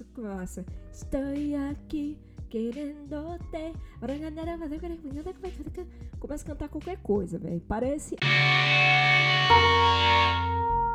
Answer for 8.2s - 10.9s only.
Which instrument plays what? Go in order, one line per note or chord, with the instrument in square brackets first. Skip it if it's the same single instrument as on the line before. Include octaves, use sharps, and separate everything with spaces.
[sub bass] C#3 [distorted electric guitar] F#4 D5
[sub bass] F2 [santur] A#4
[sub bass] F1